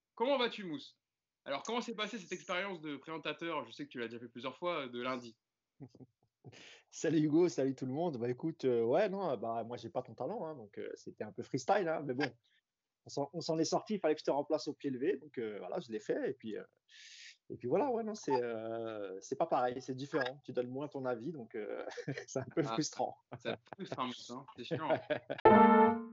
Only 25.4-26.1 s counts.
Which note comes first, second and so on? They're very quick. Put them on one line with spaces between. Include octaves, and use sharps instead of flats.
A4 G#3 A#3